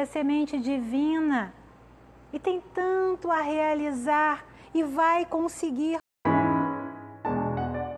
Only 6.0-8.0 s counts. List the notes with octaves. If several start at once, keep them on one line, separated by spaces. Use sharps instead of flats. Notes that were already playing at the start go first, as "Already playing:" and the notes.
G#2 E3 G#3 C#4 B5
E2 B2 G#3 D4 A5
F#5
D5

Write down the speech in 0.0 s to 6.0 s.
é semente divina e tem tanto a realizar e vai conseguir